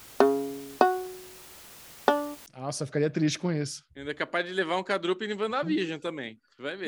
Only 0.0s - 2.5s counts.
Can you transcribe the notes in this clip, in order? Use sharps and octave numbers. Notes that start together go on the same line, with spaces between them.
C#3
F#4
D4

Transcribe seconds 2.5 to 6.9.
Nossa, eu ficaria triste com isso. Ainda é capaz de levar um quadruple em WandaVision também. Você vai ver.